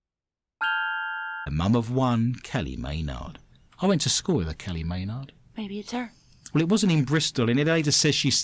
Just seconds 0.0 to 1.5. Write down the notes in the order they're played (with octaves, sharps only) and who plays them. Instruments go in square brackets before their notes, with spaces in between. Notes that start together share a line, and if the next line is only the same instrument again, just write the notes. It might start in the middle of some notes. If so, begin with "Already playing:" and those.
[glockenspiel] A5 F6 G6 G#6 F7 G7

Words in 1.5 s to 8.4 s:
a mum of one, Kelly Maynard. I went to school with a Kelly Maynard. Maybe it's her. Well, it wasn't in Bristol, and it later says she's